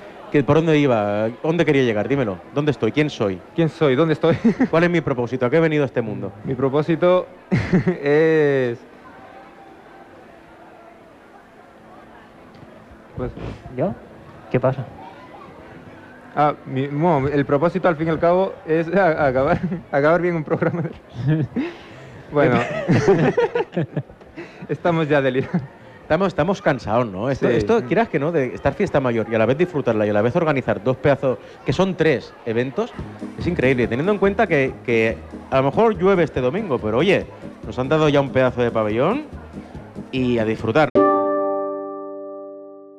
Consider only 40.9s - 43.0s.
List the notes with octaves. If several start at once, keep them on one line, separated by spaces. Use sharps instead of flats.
D4 G4 D5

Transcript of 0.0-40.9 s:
¿Qué- ¿Por dónde iba? ¿Dónde quería llegar? Dímelo. ¿Dónde estoy? ¿Quién soy? ¿Quién soy? ¿Dónde estoy? ¿Cuál es mi propósito? ¿A qué he venido a este mundo? Mi propósito es... Pues, ¿Yo? ¿Qué pasa? ah, mi- bueno, el propósito al fin y al cabo es a- acabar, acabar bien un programa. bueno, Estamos ya delirando. Estamos, estamos cansados, ¿no? Esto, Sí. esto, quieras que no, de estar fiesta mayor y a la vez disfrutarla y a la vez organizar dos pedazos, que son tres eventos, es increíble. Teniendo en cuenta que, que a lo mejor llueve este domingo, pero oye, nos han dado ya un pedazo de pabellón y a disfrutar.